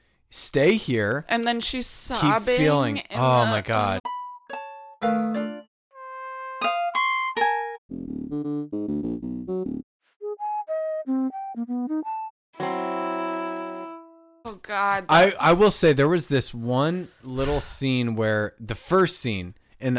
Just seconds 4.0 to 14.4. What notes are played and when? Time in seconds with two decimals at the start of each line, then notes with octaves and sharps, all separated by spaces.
4.05 B5
4.49 C#5 A5
5.02 D#3 A3 A#4 B4 F5
5.34 D4 F4 D5
5.93 C5
6.61 F5 D#6
6.95 C6 C#6
7.37 A#4 G#5 A5
7.90 F1
8.07 D1
8.31 D3
8.44 D3
8.73 G#2
8.88 D2
9.02 A#1
9.22 B1
9.48 F#3
9.65 D1
10.21 G#4
10.39 G#5
10.68 D#5
11.07 C4
11.32 G5
11.56 A#3
11.68 B3
11.88 D#4
12.04 A5
12.60 F#3 C4 E4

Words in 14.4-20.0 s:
Oh god. I, I will say there was this one little scene where the first scene, and